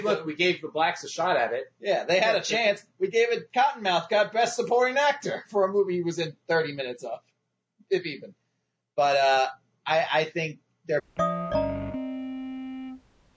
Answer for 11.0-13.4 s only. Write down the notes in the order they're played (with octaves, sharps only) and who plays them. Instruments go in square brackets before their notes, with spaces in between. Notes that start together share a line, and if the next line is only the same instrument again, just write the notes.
[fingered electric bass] F3 [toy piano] D5 E5 D#6
[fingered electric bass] G1 G2 C#4 [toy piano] D5 D#5 A#5
[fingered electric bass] C4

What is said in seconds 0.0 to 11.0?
Hey, look, we gave the blacks a shot at it. Yeah, they had a chance. We gave it Cottonmouth got Best Supporting Actor for a movie he was in 30 minutes of, if even. But uh, I, I think there